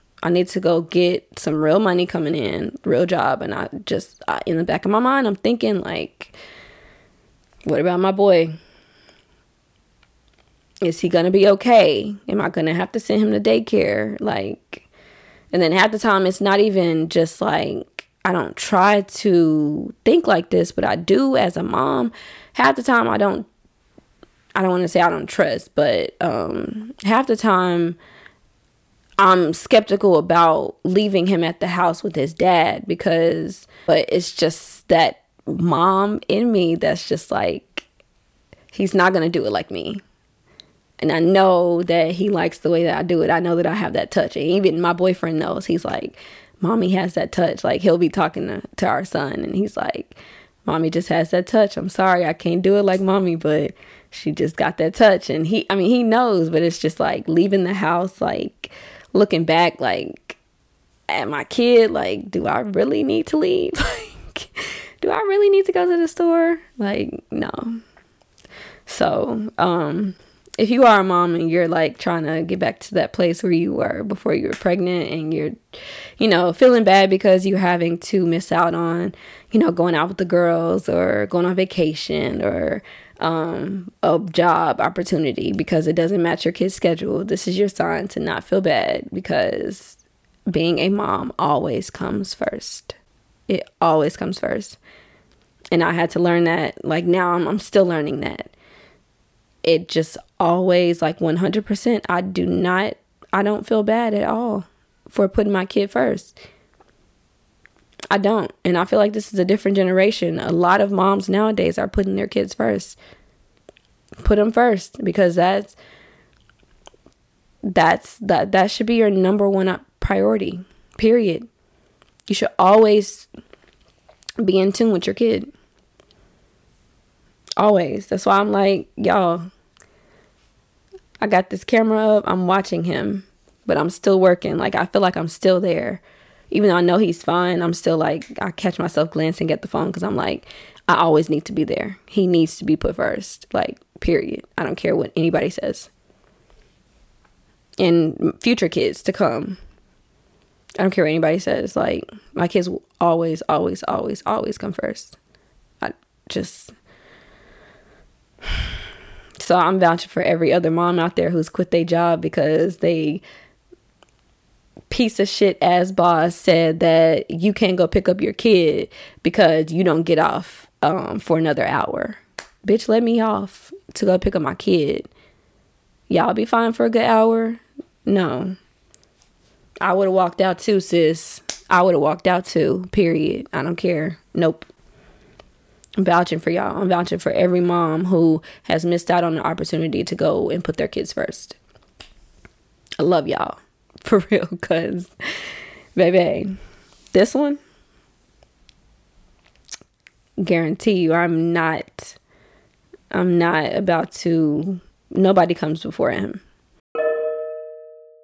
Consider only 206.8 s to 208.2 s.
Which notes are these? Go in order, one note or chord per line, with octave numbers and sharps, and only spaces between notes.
A#4 D#5